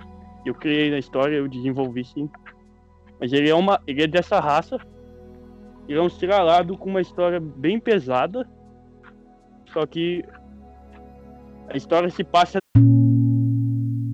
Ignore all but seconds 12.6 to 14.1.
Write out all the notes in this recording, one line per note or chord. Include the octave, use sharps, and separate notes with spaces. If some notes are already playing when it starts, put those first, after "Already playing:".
A#2 C#4